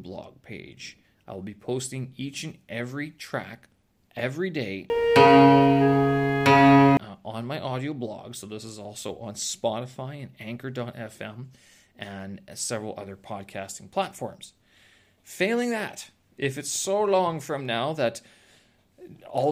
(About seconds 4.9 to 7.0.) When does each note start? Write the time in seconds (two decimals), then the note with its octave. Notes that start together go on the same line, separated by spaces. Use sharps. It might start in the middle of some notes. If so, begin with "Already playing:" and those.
Already playing: A#4
5.16 C#3
5.81 G#4
6.46 C#3